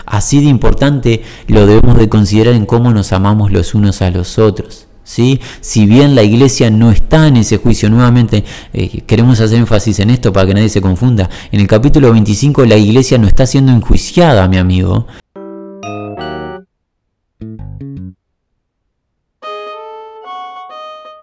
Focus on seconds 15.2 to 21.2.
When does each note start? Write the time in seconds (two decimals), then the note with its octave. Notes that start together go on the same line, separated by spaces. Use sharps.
15.36 G3 E4
15.83 G#2 E5 F5 D#6
16.17 D#2 F#3 G4 F#6
17.41 A2
17.59 G1
17.81 C#3
17.97 F#2
19.43 G#4 D#5
19.74 A4
20.23 F#5 C#6
20.69 D#5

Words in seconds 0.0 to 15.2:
Así de importante lo debemos de considerar en cómo nos amamos los unos a los otros. ¿Sí? Si bien la iglesia no está en ese juicio, nuevamente eh, queremos hacer énfasis en esto para que nadie se confunda. En el capítulo 25 la iglesia no está siendo enjuiciada, mi amigo.